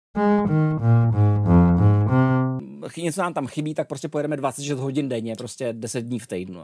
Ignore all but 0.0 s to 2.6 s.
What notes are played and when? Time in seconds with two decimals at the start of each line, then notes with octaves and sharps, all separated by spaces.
0.16 G#3
0.49 D#3
0.81 A#2
1.13 G#2
1.46 F2
1.78 G#2
2.10 C3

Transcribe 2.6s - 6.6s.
něco nám tam chybí, tak prostě pojedeme 26 hodin denně, prostě 10 dní v týdnu.